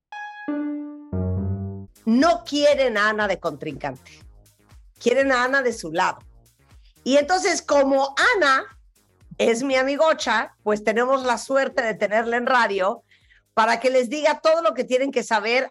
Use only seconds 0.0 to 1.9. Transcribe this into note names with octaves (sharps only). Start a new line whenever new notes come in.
G#5
D4
F#2
G2